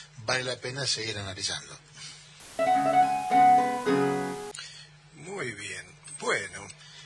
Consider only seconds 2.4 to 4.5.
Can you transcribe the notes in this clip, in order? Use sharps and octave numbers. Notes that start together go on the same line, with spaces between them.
E5
F#5
C#3 G#3
E5
F#5
G#5
C#3 G#3 B3 F#5
B4
C#3 F#3 B3 G#4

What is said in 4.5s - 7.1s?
Muy bien. Bueno,